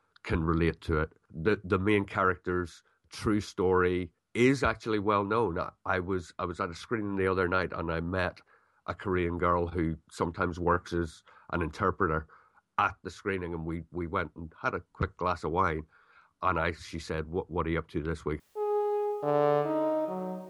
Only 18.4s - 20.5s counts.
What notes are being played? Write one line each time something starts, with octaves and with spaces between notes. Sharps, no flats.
G#4
D3
D#4
F#3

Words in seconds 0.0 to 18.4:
can relate to it. The the main character's true story is actually well known. I, I was I was at a screening the other night and I met a Korean girl who sometimes works as an interpreter at the screening, and we we went and had a quick glass of wine. And I, she said, "What what are you up to this week?"